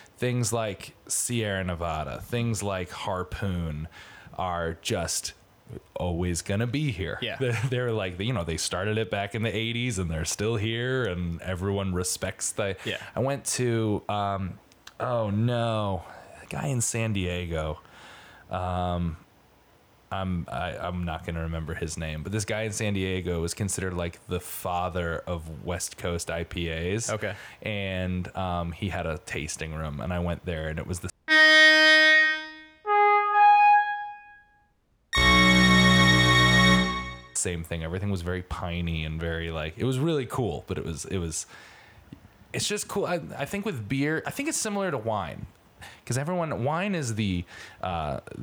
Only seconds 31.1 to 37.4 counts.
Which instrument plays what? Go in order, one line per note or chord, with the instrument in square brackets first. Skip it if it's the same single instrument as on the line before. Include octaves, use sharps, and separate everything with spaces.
[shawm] D#4
[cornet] G#4
G#5
[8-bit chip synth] B1 C#6 A#6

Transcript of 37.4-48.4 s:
same thing. Everything was very piney and very like it was really cool, but it was it was it's just cool. I, I think with beer, I think it's similar to wine because everyone wine is the uh,